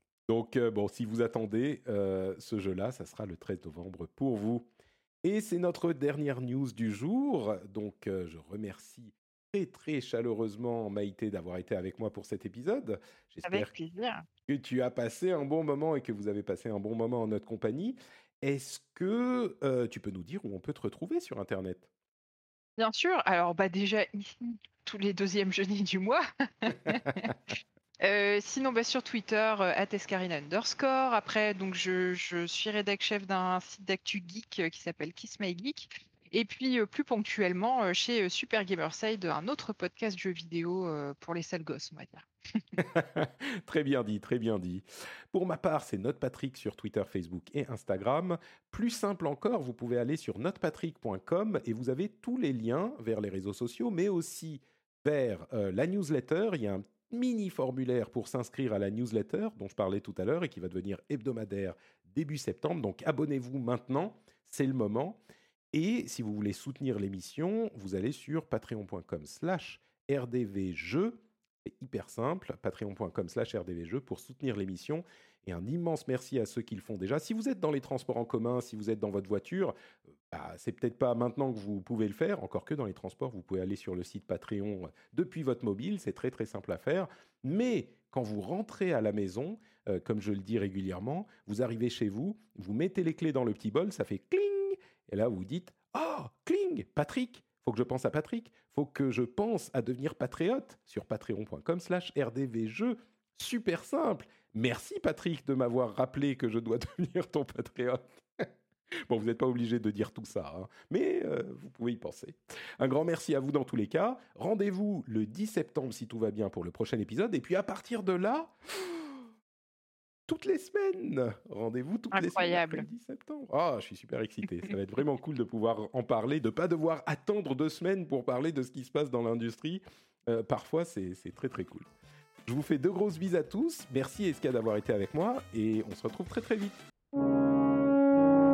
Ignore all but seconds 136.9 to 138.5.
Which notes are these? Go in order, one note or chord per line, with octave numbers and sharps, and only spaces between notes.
D#2 C#3 G#3 C#4
G#1 F#2 D#3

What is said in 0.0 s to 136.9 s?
Donc, euh, bon, si vous attendez euh, ce jeu-là, ça sera le 13 novembre pour vous. Et c'est notre dernière news du jour. Donc, euh, je remercie très, très chaleureusement Maïté d'avoir été avec moi pour cet épisode. J'espère que tu as passé un bon moment et que vous avez passé un bon moment en notre compagnie. Est-ce que tu peux nous dire où on peut te retrouver sur Internet? Bien sûr. Alors, bah déjà ici, tous les deuxièmes jeudis du mois. Euh, sinon, bah, sur Twitter, euh, @escarina underscore. Après, donc, je, je suis rédac chef d'un site d'actu geek euh, qui s'appelle Kiss My Geek. Et puis, plus ponctuellement, chez Super Gamerside, un autre podcast jeux vidéo pour les sales gosses, on va dire. très bien dit, très bien dit. Pour ma part, c'est NotePatrick sur Twitter, Facebook et Instagram. Plus simple encore, vous pouvez aller sur notepatrick.com et vous avez tous les liens vers les réseaux sociaux, mais aussi vers la newsletter. Il y a un mini formulaire pour s'inscrire à la newsletter dont je parlais tout à l'heure et qui va devenir hebdomadaire début septembre. Donc abonnez-vous maintenant, c'est le moment. Et si vous voulez soutenir l'émission, vous allez sur patreon.com slash rdvjeux. C'est hyper simple, patreon.com slash rdvjeux pour soutenir l'émission. Et un immense merci à ceux qui le font déjà. Si vous êtes dans les transports en commun, si vous êtes dans votre voiture, euh, bah, c'est peut-être pas maintenant que vous pouvez le faire, encore que dans les transports, vous pouvez aller sur le site Patreon euh, depuis votre mobile, c'est très très simple à faire. Mais quand vous rentrez à la maison, euh, comme je le dis régulièrement, vous arrivez chez vous, vous mettez les clés dans le petit bol, ça fait cling, et là vous dites Ah, cling, Patrick faut que je pense à Patrick, faut que je pense à devenir patriote sur patreon.com slash rdvjeux. Super simple. Merci Patrick de m'avoir rappelé que je dois devenir ton patriote. Bon, vous n'êtes pas obligé de dire tout ça, hein, mais euh, vous pouvez y penser. Un grand merci à vous dans tous les cas. Rendez-vous le 10 septembre si tout va bien pour le prochain épisode. Et puis à partir de là, toutes les semaines, rendez-vous toutes Incroyable. les semaines après le 10 septembre. Ah, je suis super excité. Ça va être vraiment cool de pouvoir en parler, de pas devoir attendre deux semaines pour parler de ce qui se passe dans l'industrie. Euh, parfois, c'est très très cool. Je vous fais de grosses bises à tous. Merci Eska d'avoir été avec moi et on se retrouve très très vite.